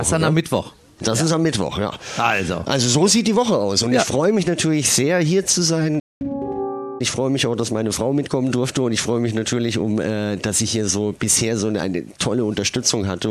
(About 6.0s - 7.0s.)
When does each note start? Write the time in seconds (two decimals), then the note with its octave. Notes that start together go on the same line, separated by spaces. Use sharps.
6.21 C#4
6.31 B3
6.42 G4
6.52 G4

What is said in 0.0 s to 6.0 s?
ist dann am Mittwoch. Das ist am Mittwoch, ja. Also. Also so sieht die Woche aus. Und Ja. ich freue mich natürlich sehr, hier zu sein.